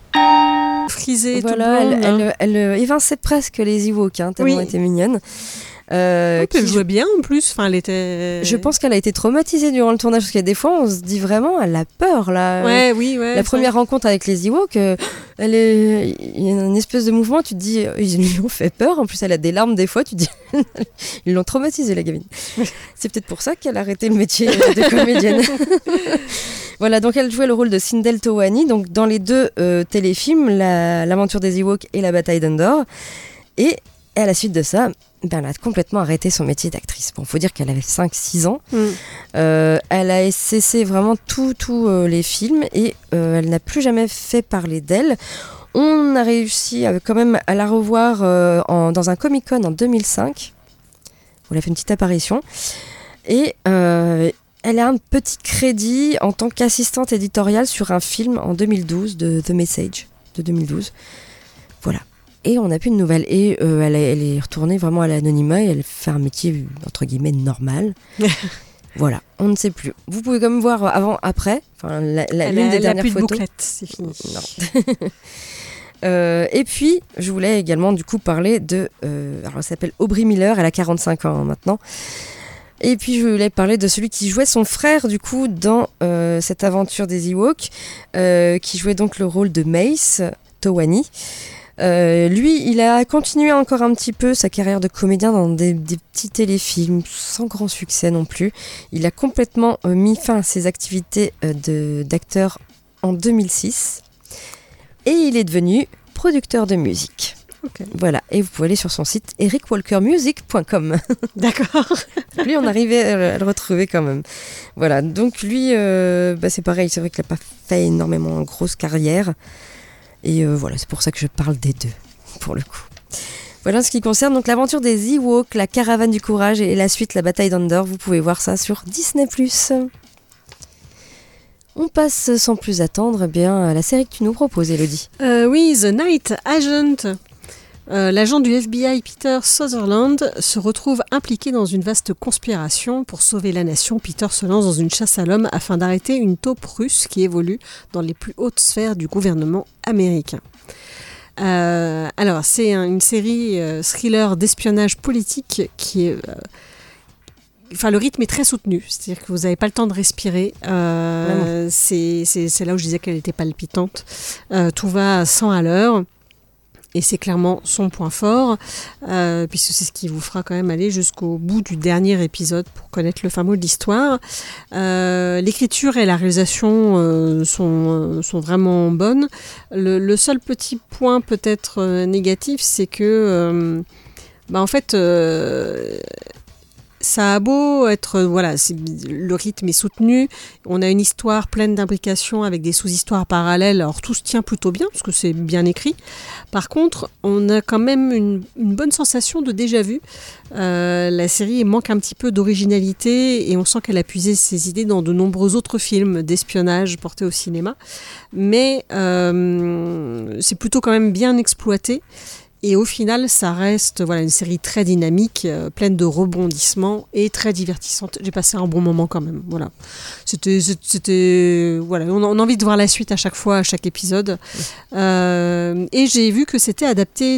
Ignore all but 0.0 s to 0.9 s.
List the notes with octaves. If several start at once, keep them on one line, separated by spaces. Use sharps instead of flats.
D4 G5 A#5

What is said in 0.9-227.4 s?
frisés, Voilà, tout elle, blonde, elle, elle, euh, évinçait presque les Ewoks, hein, tellement Oui. elle était mignonne. Euh, Oh, elle qui- jouait bien en plus. Enfin, elle était. je pense qu'elle a été traumatisée durant le tournage, parce qu'il y a des fois, on se dit vraiment, elle a peur, là. Ouais, oui, ouais. La première rencontre avec les Ewoks, euh, elle est, il y a une espèce de mouvement, tu te dis, euh, ils lui ont fait peur. En plus, elle a des larmes des fois, tu te dis, ils l'ont traumatisée, la gamine. C'est peut-être pour ça qu'elle a arrêté le métier de comédienne. voilà, donc elle jouait le rôle de Sindel Towani, donc dans les deux euh, téléfilms, la- l'aventure des Ewoks et la bataille d'Endor. Et à la suite de ça, ben, elle a complètement arrêté son métier d'actrice. Bon, faut dire qu'elle avait 5-6 ans. Mm. Euh, elle a cessé vraiment tous euh, les films et euh, elle n'a plus jamais fait parler d'elle. On a réussi à- quand même à la revoir en- dans un Comic Con en 2005. où Elle a fait une petite apparition. Et elle a un petit crédit en tant qu'assistante éditoriale sur un film en 2012 de The Message de 2012. Et on n'a plus de nouvelles. Et euh, elle, est- elle est retournée vraiment à l'anonymat et elle fait un métier entre guillemets normal. voilà, on ne sait plus. Vous pouvez même voir avant, après. Enfin, la, la- l'une a, des elle a plus de bouclette, c'est fini. Euh, et puis, je voulais également du coup parler de... euh, alors, elle s'appelle Aubrey Miller, elle a 45 ans hein, maintenant. Et puis, je voulais parler de celui qui jouait son frère du coup dans euh, cette aventure des Ewoks, qui jouait donc le rôle de Mace Towani. Euh, lui, il a continué encore un petit peu sa carrière de comédien dans des, des petits téléfilms, sans grand succès non plus. Il a complètement euh, mis fin à ses activités euh, d'acteur en 2006. Et il est devenu producteur de musique. Voilà, et vous pouvez aller sur son site ericwalkermusic.com. D'accord. lui, on arrivait à le retrouver quand même. Voilà, donc lui, euh, bah, c'est pareil, c'est vrai qu'il n'a pas fait énormément grosse carrière. Et euh, voilà, c'est pour ça que je parle des deux, pour le coup. Voilà ce qui concerne donc l'aventure des Ewoks, la caravane du courage et la suite, la bataille d'Andor. Vous pouvez voir ça sur Disney+. On passe sans plus attendre eh bien, à la série que tu nous proposes, Elodie. Euh, oui, The Night Agent. Euh, L'agent du FBI Peter Sutherland se retrouve impliqué dans une vaste conspiration pour sauver la nation. Peter se lance dans une chasse à l'homme afin d'arrêter une taupe russe qui évolue dans les plus hautes sphères du gouvernement américain. Euh, alors, c'est un- une série euh, thriller d'espionnage politique qui est. euh, Enfin, le rythme est très soutenu, c'est-à-dire que vous n'avez pas le temps de respirer. C'est là où je disais qu'elle était palpitante. Tout va à 100 à l'heure. Et c'est clairement son point fort, euh, puisque c'est ce qui vous fera quand même aller jusqu'au bout du dernier épisode pour connaître le fin mot de l'histoire. Euh, L'écriture et la réalisation euh, sont, sont vraiment bonnes. Le, le seul petit point peut-être négatif, c'est que, bah, en fait, ça a beau être, euh, voilà, le rythme est soutenu, on a une histoire pleine d'imbrications avec des sous-histoires parallèles, alors tout se tient plutôt bien, parce que c'est bien écrit. Par contre, on a quand même une, bonne sensation de déjà-vu. Euh, la série manque un petit peu d'originalité et on sent qu'elle a puisé ses idées dans de nombreux autres films d'espionnage portés au cinéma. Mais euh, c'est plutôt quand même bien exploité. Et au final, ça reste voilà, une série très dynamique, euh, pleine de rebondissements et très divertissante. J'ai passé un bon moment quand même. Voilà. C'était, c'était, voilà, on a, envie de voir la suite à chaque fois, à chaque épisode. Euh, et j'ai vu que c'était adapté